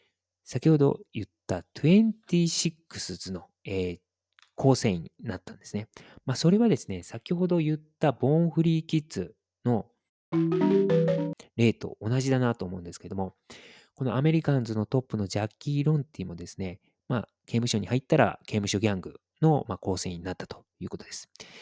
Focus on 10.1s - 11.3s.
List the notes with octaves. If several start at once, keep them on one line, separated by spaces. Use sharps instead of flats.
E3 E4
F#4
G3 B3 D4
G4
E3 B4
C#5
D4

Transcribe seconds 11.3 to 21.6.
例と同じだなと思うんですけども、このアメリカンズのトップのジャッキー・ロンティもですね、まあ、刑務所に入ったら刑務所ギャングの、まあ、構成員になったということです。